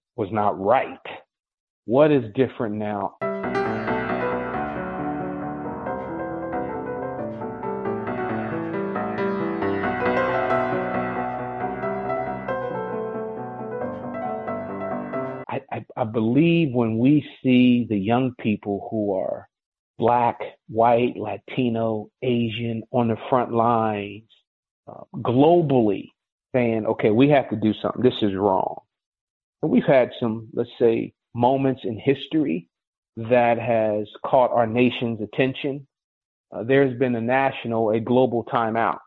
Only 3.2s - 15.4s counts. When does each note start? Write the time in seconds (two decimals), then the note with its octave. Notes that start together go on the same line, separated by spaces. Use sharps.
3.21 G3 E5
3.43 B1
3.55 G4
3.65 A2
3.87 B1 A4
4.09 B1
4.21 B4
4.32 B1
4.54 D2
4.76 F#3
4.98 D3
5.20 F#3
5.42 D2
5.64 E1
5.86 C2 C5
6.09 E3
6.19 C5
6.30 E3
6.42 C5
6.52 C2 B4
6.69 A4
6.75 C2
6.86 B4
6.97 C3
7.02 C5
7.18 A2 D5
7.41 B1 A4
7.63 G3 A4
7.85 A2 G4
8.07 B1
8.18 F#4
8.29 A2
8.51 E3
8.73 G3
8.95 A1
9.18 G3
9.40 E3
9.62 G2
9.83 B1 F#4
10.00 B4
10.06 B1
10.17 C5
10.28 B2
10.34 E5
10.50 B2 E5
10.72 F#3
10.94 B1
11.16 B2
11.38 B2
11.60 C2
11.82 G3 E5
12.05 C2 E5
12.16 F#5
12.26 C2
12.48 B2 C5
12.61 B4
12.71 F#3 A4
12.88 A3 B4
13.14 A3
13.37 B2
13.59 A3
13.71 B4
13.81 G1 C5
14.03 G1
14.14 E5
14.22 F#5
14.25 A3 E5
14.47 G1 E5
14.69 G2
14.81 E5
14.91 G1
15.13 C3 E5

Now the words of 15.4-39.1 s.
I, I, I believe when we see the young people who are black, white, Latino, Asian on the front lines uh, globally saying, okay, we have to do something. This is wrong. And we've had some, let's say, moments in history that has caught our nation's attention. Uh, there's been a national, a global timeout.